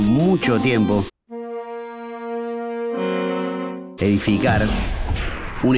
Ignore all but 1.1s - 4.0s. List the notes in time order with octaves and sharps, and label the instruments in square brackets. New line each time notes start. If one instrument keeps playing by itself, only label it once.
[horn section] A#3
[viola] F#3 C4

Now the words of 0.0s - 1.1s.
mucho tiempo